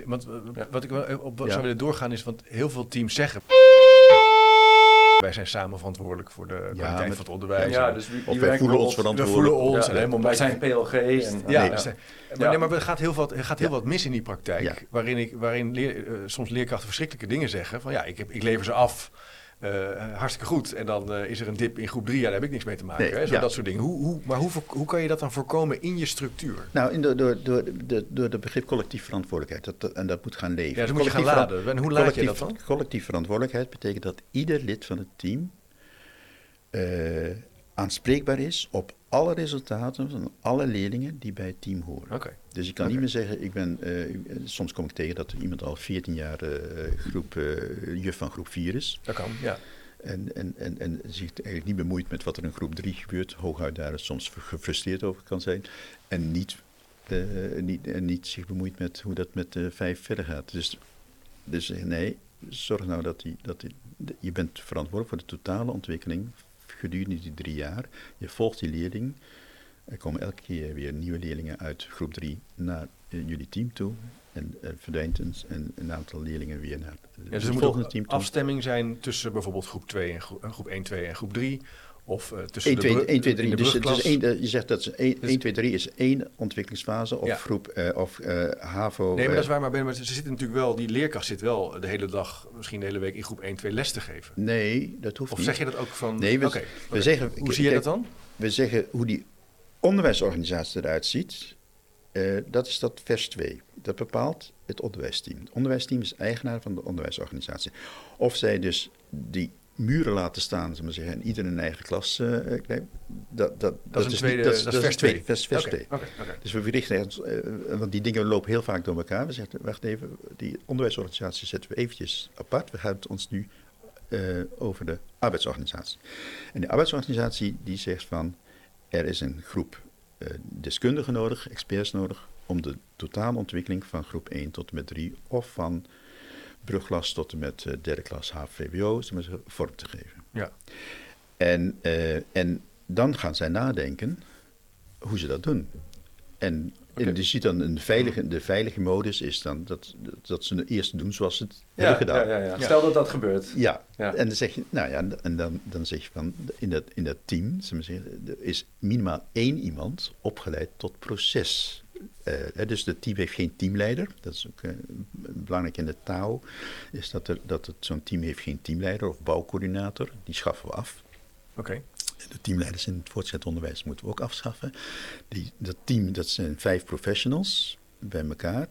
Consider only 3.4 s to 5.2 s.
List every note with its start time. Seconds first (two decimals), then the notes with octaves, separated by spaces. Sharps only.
3.50 C5
3.80 C5
4.09 A4